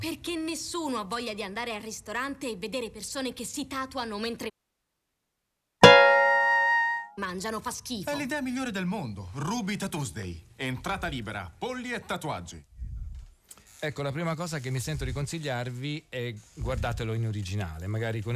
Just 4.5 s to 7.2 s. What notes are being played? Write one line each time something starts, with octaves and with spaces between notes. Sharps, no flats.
B4 C#5 F5 G#5 A#5